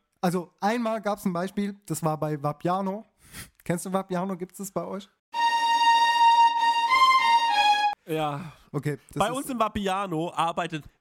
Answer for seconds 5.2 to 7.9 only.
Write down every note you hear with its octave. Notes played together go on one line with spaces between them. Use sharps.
A#5
A#5
C6
A#5
G#5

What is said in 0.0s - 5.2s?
Also einmal gab es ein Beispiel, das war bei Vapiano. Kennst du Vapiano? Gibt es das bei euch?